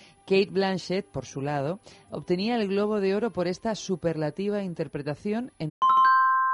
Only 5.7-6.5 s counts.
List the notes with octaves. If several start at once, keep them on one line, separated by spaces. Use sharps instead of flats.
C6
E6
C6
G6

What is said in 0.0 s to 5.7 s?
Kate Blanchett, por su lado, obtenía el Globo de Oro por esta superlativa interpretación en